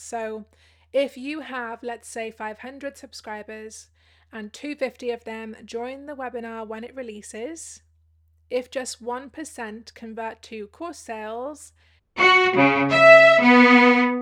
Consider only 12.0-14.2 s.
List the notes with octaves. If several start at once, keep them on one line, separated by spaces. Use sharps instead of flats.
F#4
C#3
E5
B3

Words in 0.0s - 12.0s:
So if you have, let's say, 500 subscribers and 250 of them join the webinar when it releases, if just 1% convert to course sales,